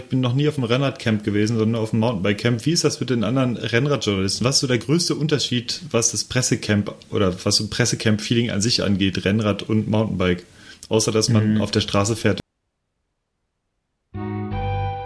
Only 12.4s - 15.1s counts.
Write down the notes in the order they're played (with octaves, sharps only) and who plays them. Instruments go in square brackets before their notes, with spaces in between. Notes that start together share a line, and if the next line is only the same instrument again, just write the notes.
[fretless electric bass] G#2 [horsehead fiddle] D#4 F#4
[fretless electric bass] G1 [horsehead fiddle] B4 G5